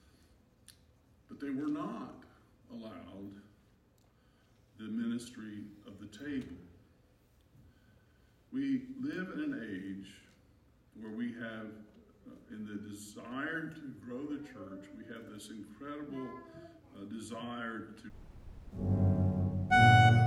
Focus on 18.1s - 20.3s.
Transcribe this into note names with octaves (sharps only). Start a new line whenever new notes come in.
G1 F#2
G1 A#2 F#5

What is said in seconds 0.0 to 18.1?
But they were not allowed the ministry of the table. We live in an age where we have, uh, in the desire to grow the church, we have this incredible uh, desire to